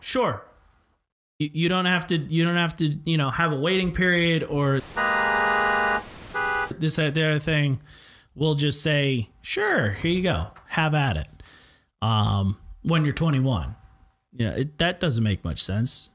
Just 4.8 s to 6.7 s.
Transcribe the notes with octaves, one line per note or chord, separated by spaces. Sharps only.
G#3 A#3 G4 G#4 B4 A#5
G4 G#4 B4